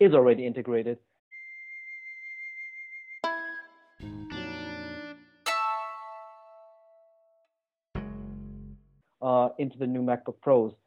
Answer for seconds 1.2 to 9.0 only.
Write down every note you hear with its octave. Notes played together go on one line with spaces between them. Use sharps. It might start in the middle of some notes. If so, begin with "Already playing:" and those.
C7
E4 G#6
D#1 G#2 D#4
F2 A#2 F#3 D4
E5 A5 C#6 E6
F#1 F#3 G#3